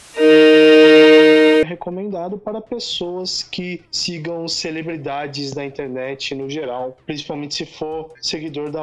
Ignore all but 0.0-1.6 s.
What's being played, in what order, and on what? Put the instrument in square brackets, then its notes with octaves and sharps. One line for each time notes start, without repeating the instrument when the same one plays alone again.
[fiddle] D#4 A#4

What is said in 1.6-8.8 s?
recomendado para pessoas que sigam celebridades da internet no geral, principalmente se for seguidor da